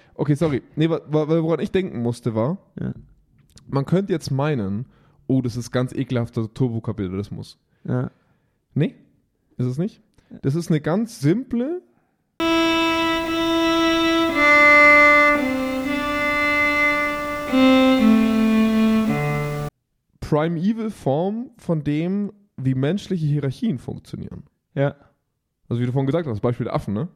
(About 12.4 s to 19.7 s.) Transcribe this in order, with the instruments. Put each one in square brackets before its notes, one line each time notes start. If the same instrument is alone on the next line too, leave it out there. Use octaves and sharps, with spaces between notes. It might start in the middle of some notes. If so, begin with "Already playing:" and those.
Already playing: [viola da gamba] E4
E4
D4
C4
D4
C4
A3
D3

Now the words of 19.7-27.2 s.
Primeval Form von dem, wie menschliche Hierarchien funktionieren. Ja. Also wie du vorhin gesagt hast, Beispiel der Affen, ne?